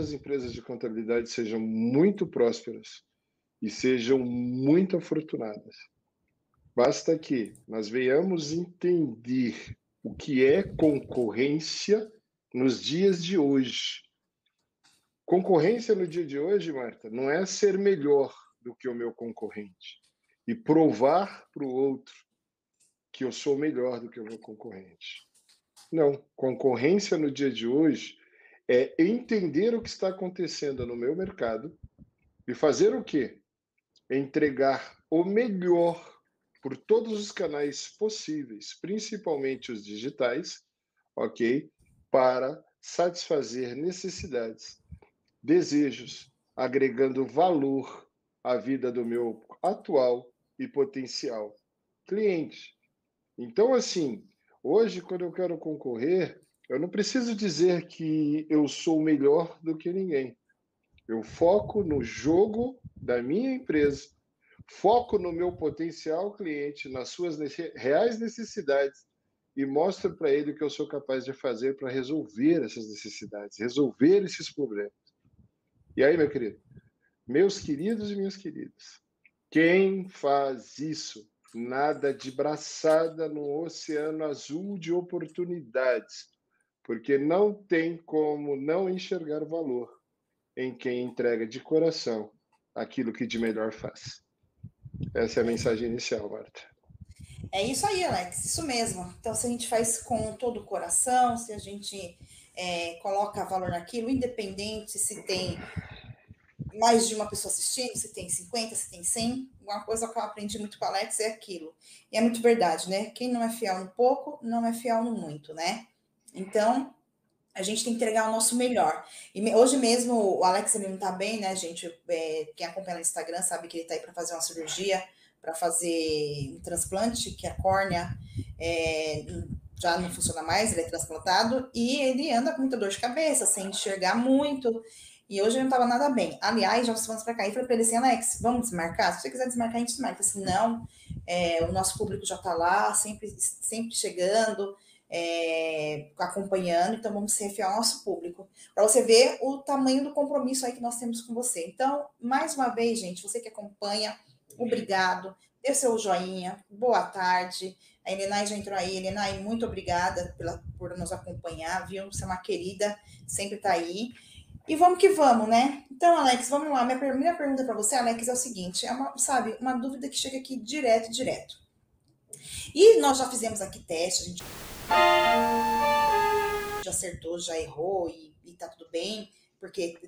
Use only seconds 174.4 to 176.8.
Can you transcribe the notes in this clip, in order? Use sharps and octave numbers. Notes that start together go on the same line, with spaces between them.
F4 D#5 F5 A5
A#3
D5
G#4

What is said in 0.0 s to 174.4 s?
as empresas de contabilidade sejam muito prósperas e sejam muito afortunadas. Basta que nós venhamos entender o que é concorrência nos dias de hoje. Concorrência no dia de hoje, Marta, não é ser melhor, do que o meu concorrente e provar para o outro que eu sou melhor do que o meu concorrente. Não, concorrência no dia de hoje é entender o que está acontecendo no meu mercado e fazer o quê? Entregar o melhor por todos os canais possíveis, principalmente os digitais, ok? Para satisfazer necessidades, desejos, agregando valor a vida do meu atual e potencial cliente. Então, assim, hoje, quando eu quero concorrer, eu não preciso dizer que eu sou melhor do que ninguém. Eu foco no jogo da minha empresa, foco no meu potencial cliente, nas suas reais necessidades e mostro para ele o que eu sou capaz de fazer para resolver essas necessidades, resolver esses problemas. E aí, meu querido, meus queridos e minhas queridas, quem faz isso nada de braçada no oceano azul de oportunidades, porque não tem como não enxergar valor em quem entrega de coração aquilo que de melhor faz. Essa é a mensagem inicial, Marta. É isso aí, Alex, isso mesmo. Então, se a gente faz com todo o coração, se a gente é, coloca valor naquilo, independente se tem mais de uma pessoa assistindo, se tem 50, se tem 100. Uma coisa que eu aprendi muito com o Alex é aquilo. E é muito verdade, né? Quem não é fiel no pouco, não é fiel no muito, né? Então, a gente tem que entregar o nosso melhor. E hoje mesmo, o Alex ele não tá bem, né, gente? É, quem acompanha no Instagram sabe que ele tá aí para fazer uma cirurgia, para fazer um transplante, que a córnea é, já não funciona mais, ele é transplantado, e ele anda com muita dor de cabeça, sem enxergar muito. E hoje eu não estava nada bem. Aliás, já vamos para cá. E falei para ele assim, Alex, vamos desmarcar? Se você quiser desmarcar, a gente desmarca. Assim, não, é, o nosso público já está lá, sempre, sempre chegando, é, acompanhando, então vamos ser fiel ao nosso público. Para você ver o tamanho do compromisso aí que nós temos com você. Então, mais uma vez, gente, você que acompanha, obrigado. Dê seu joinha, boa tarde. A Elenai já entrou aí. Elenai, muito obrigada pela, por nos acompanhar, viu? Você é uma querida, sempre está aí. E vamos que vamos, né? Então, Alex, vamos lá. Minha primeira pergunta para você, Alex, é o seguinte: é uma, sabe, uma dúvida que chega aqui direto, direto. E nós já fizemos aqui teste, a gente